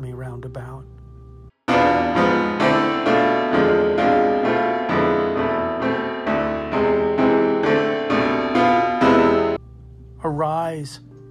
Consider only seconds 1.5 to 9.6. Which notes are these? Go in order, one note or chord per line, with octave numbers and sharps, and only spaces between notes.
E2 B2 B3 D4 F4
G#2 F3 B3
D3 A3 C4 E4
B2 A3 D4 F4
E2 D3 F3 G#3
C2 B2 G#3 D4 F4
B2 A3 C4 F4
F2 D3 G#3 B3 E4
E2 B2 A3 E4
B2 A3 C4
D2 D3 A3 E4
E2 C3 G#3
C3 E3 G#3 C4
D3 A3 C4
C2 B2 A3 D4
B2 B3 F4
E2 C3 G#3 B3 E4